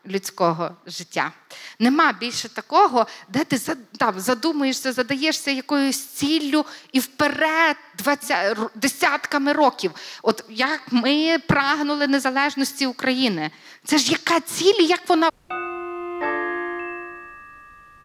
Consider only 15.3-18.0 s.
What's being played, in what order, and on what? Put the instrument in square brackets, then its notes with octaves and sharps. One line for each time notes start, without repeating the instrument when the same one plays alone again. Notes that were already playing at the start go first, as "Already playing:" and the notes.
[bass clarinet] F4 [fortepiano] F#5 [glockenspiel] D#6 E7
[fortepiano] D4 A4 A5 [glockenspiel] D6 G#6 A#6
[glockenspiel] E7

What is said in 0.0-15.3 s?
людського життя. Нема більше такого, де ти там, задумуєшся, задаєшся якоюсь ціллю і вперед 20, десятками років. От як ми прагнули незалежності України. Це ж яка ціль, як вона